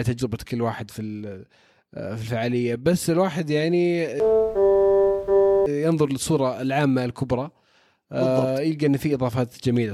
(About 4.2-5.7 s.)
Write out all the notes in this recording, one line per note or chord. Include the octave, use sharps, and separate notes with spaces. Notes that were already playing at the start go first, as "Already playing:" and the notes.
Already playing: A3
G3
G3